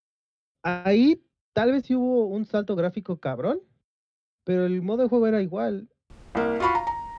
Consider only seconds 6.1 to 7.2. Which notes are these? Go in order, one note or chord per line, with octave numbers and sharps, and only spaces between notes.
C2 A#3
F4 F#4 F5 B5 C#6
A#5
A#5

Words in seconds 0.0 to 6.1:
Ahí tal vez hubo un salto gráfico cabrón, pero el modo de juego era igual.